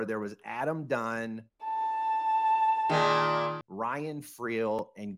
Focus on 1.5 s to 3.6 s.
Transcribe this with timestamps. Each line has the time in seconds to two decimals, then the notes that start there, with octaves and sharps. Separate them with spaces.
1.64 A5
2.89 A#2 D#3 G#3